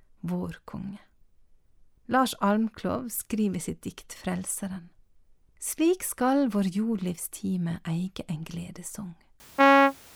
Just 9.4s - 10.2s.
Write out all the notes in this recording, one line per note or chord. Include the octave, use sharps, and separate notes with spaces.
C#4